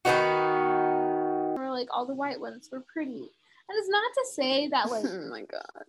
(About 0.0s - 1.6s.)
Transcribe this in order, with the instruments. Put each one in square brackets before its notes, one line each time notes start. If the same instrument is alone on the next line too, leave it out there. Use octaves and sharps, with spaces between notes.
[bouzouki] D#3 B3 D#4 F#4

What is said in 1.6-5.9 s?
were like all the white ones were pretty. And it's not to say that oh like oh my god.